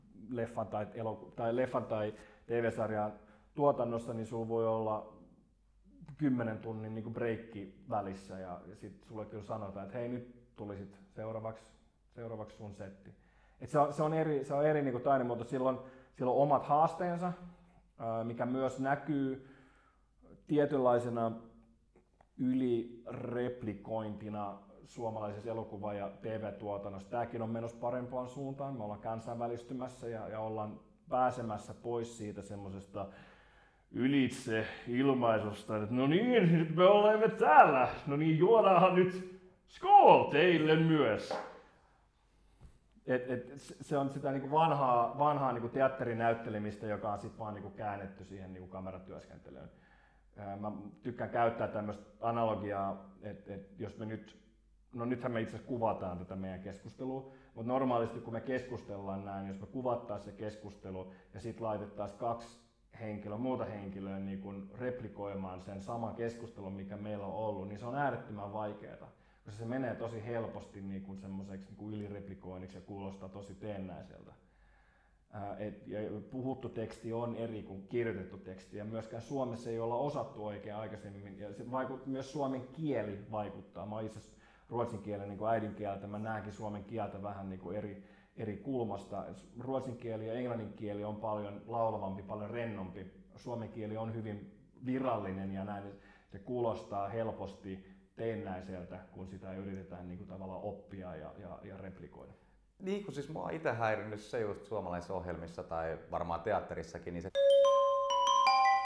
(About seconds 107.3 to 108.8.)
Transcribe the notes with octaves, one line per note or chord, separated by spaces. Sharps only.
C#5
G7
C6
B5
C6
G5
B6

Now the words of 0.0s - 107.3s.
leffan, tai, eloku- tai leffan tai TV-sarjan tuotannossa, niin sulla voi olla kymmenen tunnin niin breikki välissä ja, ja sitten sulle kyllä sanotaan, että hei nyt tulisit seuraavaksi, seuraavaksi sun setti. Et se, on, se on eri, se on eri niin taidemuoto, silloin, silloin omat haasteensa, mikä myös näkyy tietynlaisena ylireplikointina suomalaisessa elokuva- ja TV-tuotannossa. Tämäkin on menossa parempaan suuntaan. Me ollaan kansainvälistymässä ja, ja ollaan pääsemässä pois siitä semmoisesta ylitse ilmaisusta, että no niin, nyt me olemme täällä. No niin, juodaanhan nyt skol teille myös. Et, et, se on sitä niinku vanhaa, vanhaa niinku teatterinäyttelemistä, joka on sitten vaan niinku käännetty siihen niinku kameratyöskentelyyn mä tykkään käyttää tämmöistä analogiaa, että, että jos me nyt, no nythän me itse asiassa kuvataan tätä meidän keskustelua, mutta normaalisti kun me keskustellaan näin, jos me kuvattaisiin se keskustelu ja sitten laitettaisiin kaksi henkilöä, muuta henkilöä niin kun replikoimaan sen saman keskustelun, mikä meillä on ollut, niin se on äärettömän vaikeaa, koska se menee tosi helposti niin kuin semmoiseksi niin kuin ylireplikoinniksi ja kuulostaa tosi teennäiseltä. Et, ja puhuttu teksti on eri kuin kirjoitettu teksti ja myöskään Suomessa ei olla osattu oikein aikaisemmin. Ja se vaikut, myös suomen kieli vaikuttaa. Mä itse ruotsin kielen niin äidinkieltä, mä näenkin suomen kieltä vähän niin kuin eri, eri kulmasta. Ruotsin kieli ja englannin kieli on paljon laulavampi, paljon rennompi. Suomen kieli on hyvin virallinen ja näin se kuulostaa helposti teennäiseltä, kun sitä yritetään niin kuin tavallaan oppia ja, ja, ja replikoida. Niin kuin siis mua itse häirinnyt se just suomalaisissa ohjelmissa tai varmaan teatterissakin, niin se